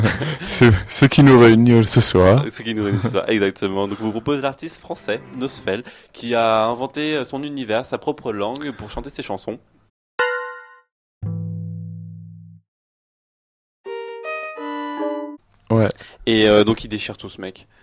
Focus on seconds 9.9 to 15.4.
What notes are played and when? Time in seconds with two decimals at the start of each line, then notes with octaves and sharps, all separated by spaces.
10.19 B4 A5 C6 F6 F#6 A#6
11.23 G#2 E3
13.86 G4 A#4
14.24 D#5
14.57 D4 A#4 B5
14.97 D#4 G#4 D5